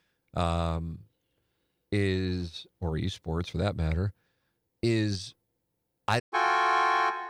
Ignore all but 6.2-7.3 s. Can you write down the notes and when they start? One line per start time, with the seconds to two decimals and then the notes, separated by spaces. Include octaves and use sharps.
6.34 F4 F#4 A4 G5 G#5 C#6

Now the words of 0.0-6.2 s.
um, is or esports for that matter, is I